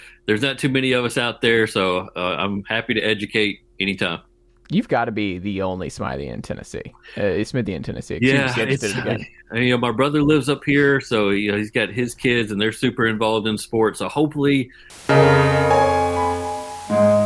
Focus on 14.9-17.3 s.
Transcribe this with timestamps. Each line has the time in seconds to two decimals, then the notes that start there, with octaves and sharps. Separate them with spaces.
15.09 F2 C#3 A#4 D#5 A5
15.71 C#5 G#5
16.16 B5
16.90 G#2 G#3